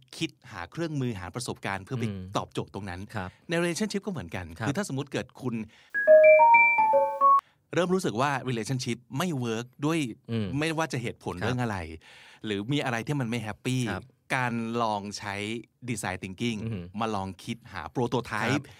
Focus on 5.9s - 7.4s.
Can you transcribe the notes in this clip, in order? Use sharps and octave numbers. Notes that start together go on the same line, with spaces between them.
G#6
D#5
D7
A#5
D7
A5
C#5
C#6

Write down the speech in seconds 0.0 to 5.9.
คิดหาเครื่องมือหาประสบการณ์เพื่อไปอืมตอบโจทย์ตรงนั้นครับใน relationship ก็เหมือนกันครับคือถ้าสมมติเกิดคุณ